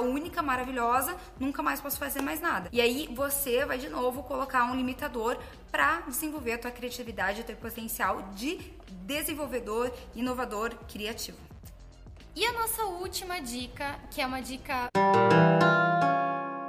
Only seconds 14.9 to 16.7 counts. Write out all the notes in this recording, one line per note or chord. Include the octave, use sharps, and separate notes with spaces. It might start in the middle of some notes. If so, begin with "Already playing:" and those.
G3
A#2
E3
F4
C#4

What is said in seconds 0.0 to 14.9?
única maravilhosa, nunca mais posso fazer mais nada. E aí você vai de novo colocar um limitador para desenvolver a tua criatividade, o teu potencial de desenvolvedor, inovador, criativo. E a nossa última dica, que é uma dica